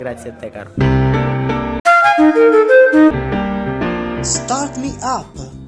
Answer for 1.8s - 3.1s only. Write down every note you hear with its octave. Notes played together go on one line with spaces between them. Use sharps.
F5
G#5
D#4
A#4
A4
C5
D#4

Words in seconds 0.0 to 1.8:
Grazie a te, caro.